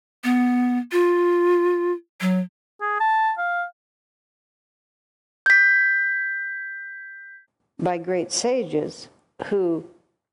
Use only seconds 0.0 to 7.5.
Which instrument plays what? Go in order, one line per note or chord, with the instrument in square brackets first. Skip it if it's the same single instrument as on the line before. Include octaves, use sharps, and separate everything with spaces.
[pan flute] B3
F4
F#3
[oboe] G#4
A5
F5
[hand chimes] G6 B6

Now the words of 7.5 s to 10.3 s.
by great sages who